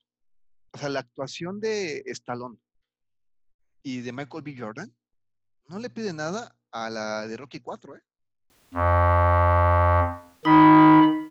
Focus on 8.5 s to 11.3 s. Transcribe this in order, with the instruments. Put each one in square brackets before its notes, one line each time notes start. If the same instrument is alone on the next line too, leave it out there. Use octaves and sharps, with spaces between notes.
[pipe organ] F2
[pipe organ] D#3 B5 [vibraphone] D#4